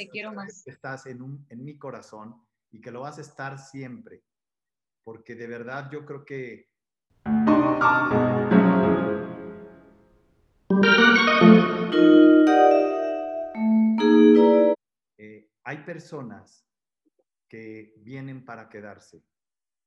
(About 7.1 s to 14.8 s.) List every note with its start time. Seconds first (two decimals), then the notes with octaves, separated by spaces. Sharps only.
7.26 D2
7.46 C3 D#3 D4 D#5 C6 C#6
7.81 A5 A#5 C#6 D6 F6
8.11 G#1 B2 G#3
8.51 F3 F#3 G#3 C#4 F#4 E5
8.83 E3 F3 G#3
10.70 G3
10.83 A#4 G5 F6
10.98 A#3 F#5
11.16 C#6
11.27 D#5
11.41 F3 A3
11.92 D#4 F4 A#4 D#5
12.47 G4 A#4 D5 D#5 F#5 D#6
12.71 E5
13.55 A3
13.98 A#3 D#4 G#4
14.35 E4 B4 D5 A#5